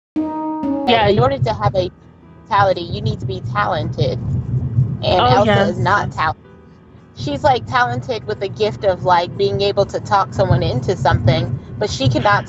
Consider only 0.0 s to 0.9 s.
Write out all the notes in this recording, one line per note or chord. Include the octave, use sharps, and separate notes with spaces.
D#4
C#4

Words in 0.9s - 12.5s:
yeah, In order to have a mentality, you need to be talented. And Oh, Elsa yeah. is not talented. She's like talented with the gift of like being able to talk someone into something, but she cannot